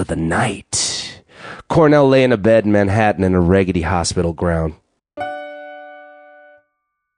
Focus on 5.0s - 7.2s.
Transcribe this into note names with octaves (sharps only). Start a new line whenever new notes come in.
D4 F#5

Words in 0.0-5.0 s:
of the night. Cornell lay in a bed in Manhattan in a raggedy hospital ground,